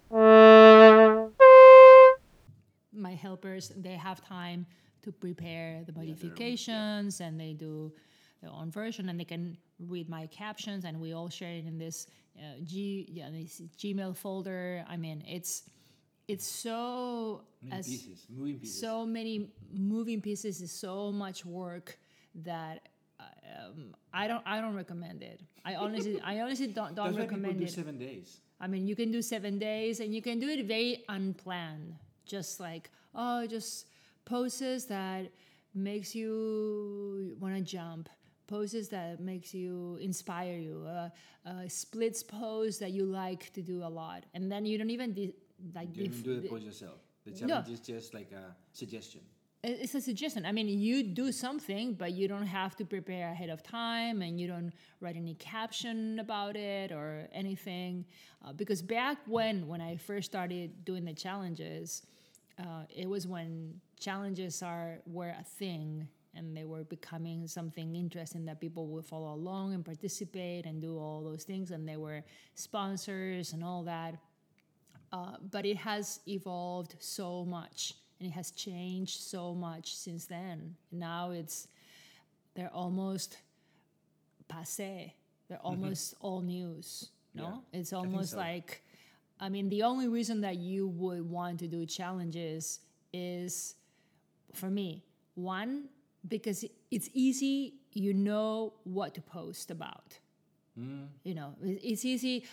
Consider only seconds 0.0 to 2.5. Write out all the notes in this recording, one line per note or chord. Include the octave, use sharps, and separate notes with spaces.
A3
C5